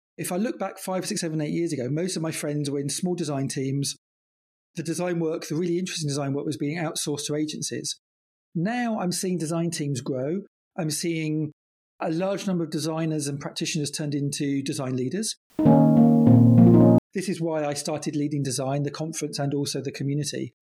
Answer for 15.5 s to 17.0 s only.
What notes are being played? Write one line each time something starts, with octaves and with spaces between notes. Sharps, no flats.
D#4
D#3 A#3 C#4
A#3
A#2 C4
F3 A#3
F4
D#4
C#4